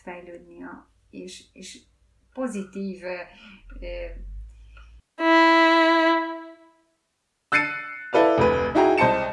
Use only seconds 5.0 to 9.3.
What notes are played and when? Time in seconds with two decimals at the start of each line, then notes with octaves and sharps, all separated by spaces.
5.22 E4
7.52 E6 F#6 A6 C7 C#7 D#7
8.13 E4 A4 B4 D5 F5
8.38 F1 D2 B4
8.75 D#4 E4 F#4 G#4 G5 A#5
8.98 C2 C5 D#5 A5 C#7 E7